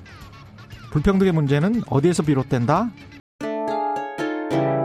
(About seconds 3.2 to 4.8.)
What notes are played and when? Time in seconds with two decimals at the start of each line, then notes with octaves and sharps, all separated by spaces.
3.41 A3 D4
3.68 G#4 F5
3.96 C#5
4.18 D#4 F4 A4 C#5
4.51 C#3 E3 G3 E4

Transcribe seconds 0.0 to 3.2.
불평등의 문제는 어디에서 비롯된다?